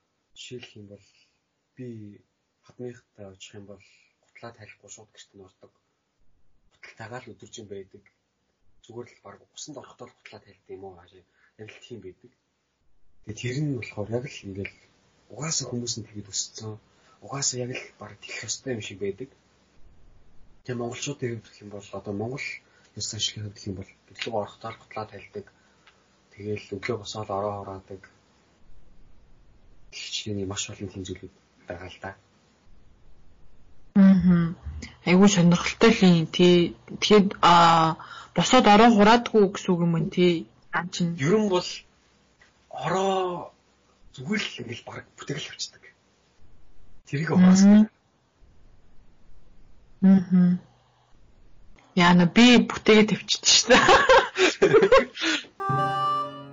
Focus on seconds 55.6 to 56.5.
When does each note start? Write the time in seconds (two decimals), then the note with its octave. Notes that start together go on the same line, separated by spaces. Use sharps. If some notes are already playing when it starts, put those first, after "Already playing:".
Already playing: G4
55.69 C#3
55.78 D5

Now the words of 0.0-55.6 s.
жишээлх юм бол би хадмынхтай очих юм бол гутлаа тайлахгүй шууд гэрт нь ордог. Гуталтайгаа л өдөржин байдаг. Зүгээр л баг усанд орохдоо л гутлаа тайлдаг юм уу хаашаа. Яг л тийм байдаг. Тэгээ тэр нь болохоор яг л ингээл угаасаа хүмүүс нь тэгээд өссөн. Угаасаа яг л баг тэгэх ёстой юм шиг байдаг. Тэгээ монголчуудын хувьд гэх юм бол одоо монгол ёс ашиглахын хувьд гэх юм бол гэрлэг орохдоо гутлаа тайлдаг. Тэгээл өглөө босоод ороо хороодаг хичнээн маш олон тийм зүйлүүд байгаа л да. Аа. Айгуу сонирхолтой л юм тий. Тэгээд аа босоод ороо хураадгүй гэсэн үг юм уу тий? Ан чин. Ер нь бол ороо зүгээр л ингээл баг бүтгэл авчдаг. Тэрийг угаасна. Аа. Яна би бүтээгээ тавьчихсан шүү дээ.